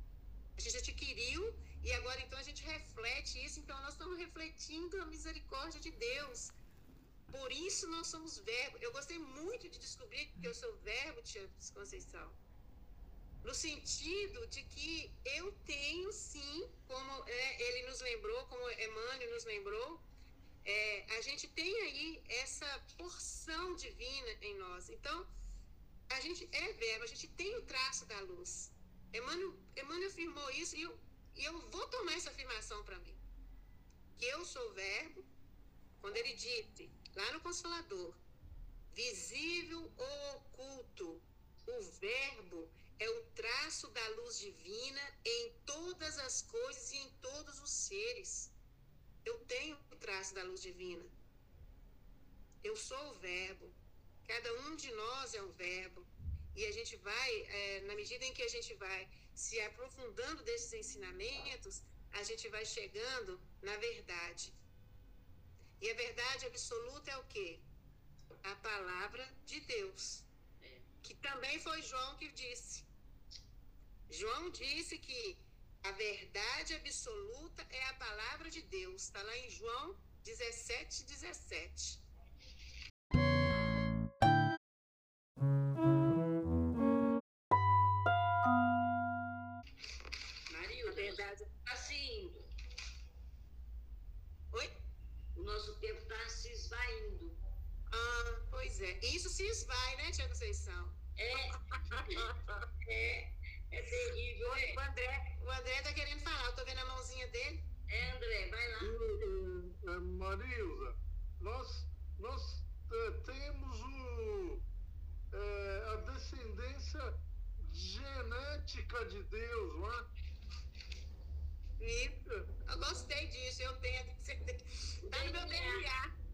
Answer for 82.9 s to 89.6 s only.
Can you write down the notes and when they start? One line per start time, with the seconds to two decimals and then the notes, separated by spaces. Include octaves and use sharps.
83.14 E2 C#3 B3 C#5 C6
83.50 A1
84.22 A2 D3 E4 G5 G6
85.39 C#3
85.79 C#3 E4
86.15 E3
86.48 E2
86.78 A#3 C#4
87.51 G2 B5
88.06 F5
88.43 B3 F#5 D#6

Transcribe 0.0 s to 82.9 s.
A gente adquiriu e agora então a gente reflete isso, então nós estamos refletindo a misericórdia de Deus. Por isso nós somos verbo. Eu gostei muito de descobrir que eu sou verbo, Tia Conceição. No sentido de que eu tenho sim, como é, ele nos lembrou, como Emmanuel nos lembrou, é, a gente tem aí essa porção divina em nós. Então, a gente é verbo, a gente tem o traço da luz. Emmanuel, Emmanuel afirmou isso e eu, e eu vou tomar essa afirmação para mim. Que eu sou verbo, quando ele disse lá no Consolador, visível ou oculto, o verbo é o traço da luz divina em todas as coisas e em todos os seres. Eu tenho o traço da luz divina. Eu sou o verbo. Cada um de nós é um verbo. E a gente vai, é, na medida em que a gente vai se aprofundando desses ensinamentos, a gente vai chegando na verdade. E a verdade absoluta é o quê? A palavra de Deus. Que também foi João que disse. João disse que a verdade absoluta é a palavra de Deus. Está lá em João 17, 17.